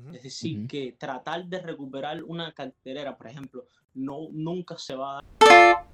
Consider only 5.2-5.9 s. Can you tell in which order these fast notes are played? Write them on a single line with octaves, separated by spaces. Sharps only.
A4 D5 F4